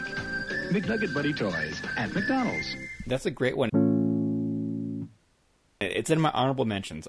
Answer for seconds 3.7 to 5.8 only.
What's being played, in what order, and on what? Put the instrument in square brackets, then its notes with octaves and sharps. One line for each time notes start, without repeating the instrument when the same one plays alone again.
[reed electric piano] A2 E3 A3 C#4 F4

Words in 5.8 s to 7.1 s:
It's in my honorable mentions.